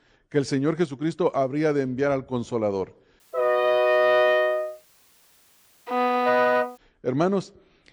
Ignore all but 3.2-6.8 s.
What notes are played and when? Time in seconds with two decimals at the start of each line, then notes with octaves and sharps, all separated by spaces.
3.35 F#4 B4 D#5
5.90 B3
6.26 B4 D#5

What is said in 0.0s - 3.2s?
que el Señor Jesucristo habría de enviar al consolador.